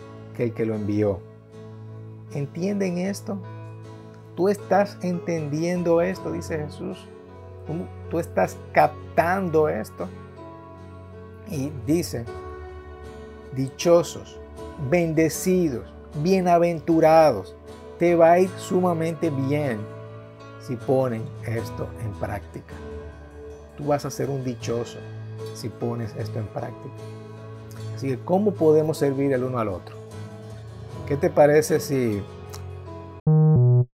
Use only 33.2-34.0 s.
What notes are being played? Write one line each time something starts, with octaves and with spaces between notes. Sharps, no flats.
D#3
B2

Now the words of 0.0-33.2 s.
que el que lo envió. ¿Entienden esto? ¿Tú estás entendiendo esto? Dice Jesús. ¿Tú, estás captando esto? Y dice, dichosos, bendecidos, bienaventurados, te va a ir sumamente bien si ponen esto en práctica. Tú vas a ser un dichoso si pones esto en práctica. Así que, ¿cómo podemos servir el uno al otro? ¿Qué te parece si,